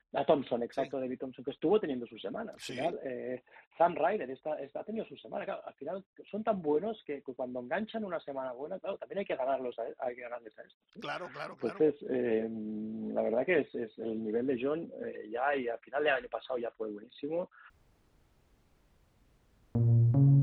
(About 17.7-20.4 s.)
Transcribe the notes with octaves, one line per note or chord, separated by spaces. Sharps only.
A#2
C#3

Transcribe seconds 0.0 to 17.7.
A Thompson, exacto, sí. David Thompson, que estuvo teniendo su semana. Al final, eh, Sam Ryder está, está, ha tenido su semana. Claro, al final son tan buenos que, cuando enganchan una semana buena, claro, también hay que ganarlos a, hay que ganarles a esto. Claro, claro, claro. Entonces, eh, la verdad que es, es, el nivel de John eh, ya y al final del año pasado ya fue buenísimo.